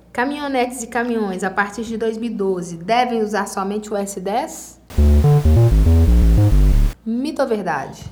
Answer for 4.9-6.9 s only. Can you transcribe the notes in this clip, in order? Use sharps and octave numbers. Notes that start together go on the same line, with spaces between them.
D2
D3
D#2
A#2
G#1
E2
A#1
A1
G#2
G1
D1